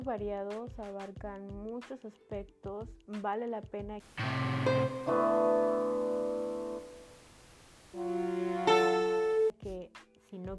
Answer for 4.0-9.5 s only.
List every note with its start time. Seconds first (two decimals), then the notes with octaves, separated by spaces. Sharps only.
4.20 A2 C3
4.66 C5
5.06 D3 E3 A3 B3
7.95 F#3 F4
8.67 A4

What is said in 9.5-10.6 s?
que si no